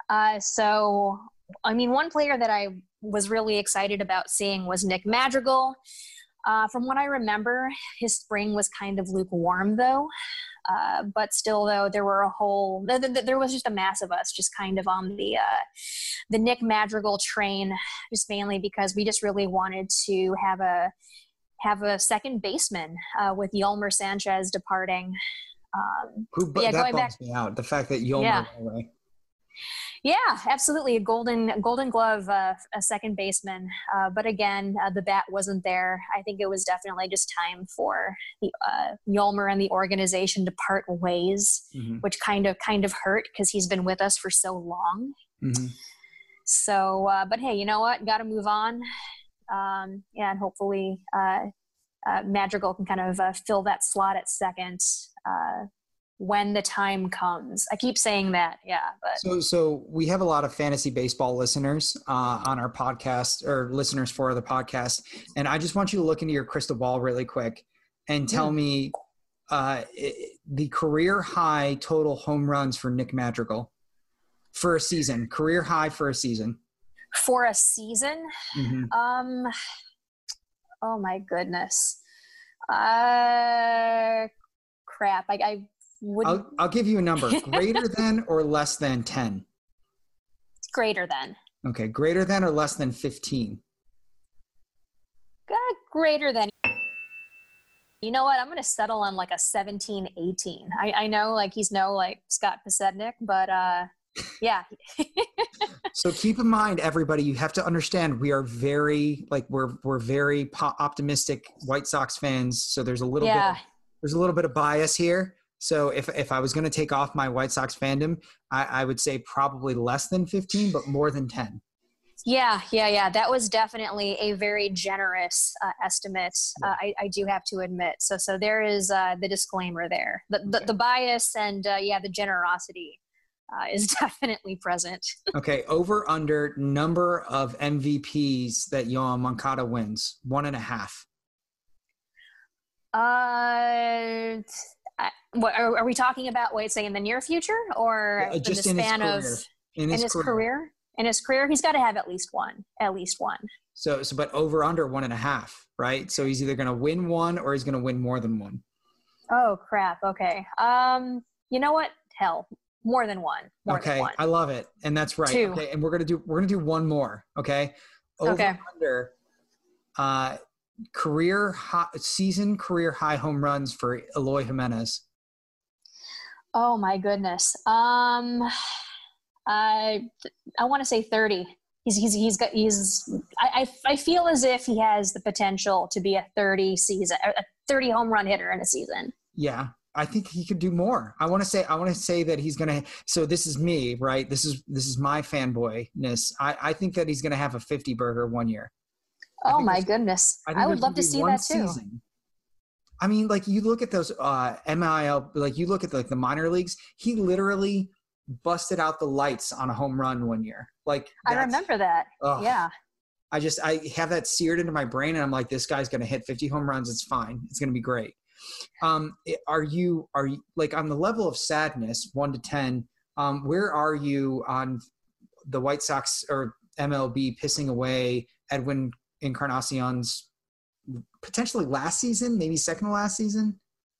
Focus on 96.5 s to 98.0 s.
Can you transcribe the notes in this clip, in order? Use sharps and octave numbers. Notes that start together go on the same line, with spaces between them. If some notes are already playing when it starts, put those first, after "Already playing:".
E7